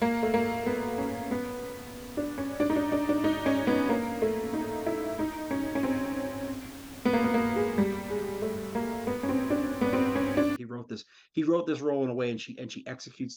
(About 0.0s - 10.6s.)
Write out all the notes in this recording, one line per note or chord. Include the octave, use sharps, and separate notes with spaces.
A#3
A3
A#3
B3
C#4
B3
D4
C#4
D4
D#4
D4
D4
D4
D#4
C#4
B3
A#3
A3
D#4
E4
D#4
C#4
C#4
C4
B3
A#3
B3
A#3
G#3
G3
G#3
A3
A#3
B3
C#4
C4
D4
B3
C4
C#4
D4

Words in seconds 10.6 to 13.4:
he wrote this he wrote this role in a way and she and she executes